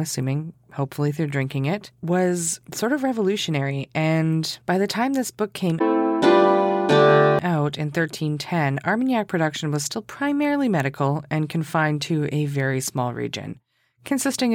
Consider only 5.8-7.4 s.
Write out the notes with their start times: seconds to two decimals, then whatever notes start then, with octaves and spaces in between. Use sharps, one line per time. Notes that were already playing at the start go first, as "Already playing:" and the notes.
Already playing: A3 C4 E4 A4
6.22 G3 D4 F4 B4
6.89 D3 A3 D4 G4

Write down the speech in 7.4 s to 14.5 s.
out in 1310, Armagnac production was still primarily medical and confined to a very small region, consisting